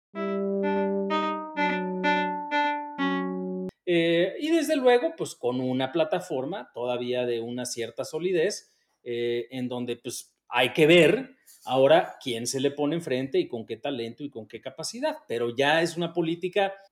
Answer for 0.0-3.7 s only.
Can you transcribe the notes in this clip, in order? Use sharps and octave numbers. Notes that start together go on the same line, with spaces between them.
G3 E4
D4
D#4
F#3 D4
D4
D4
F#3 C#4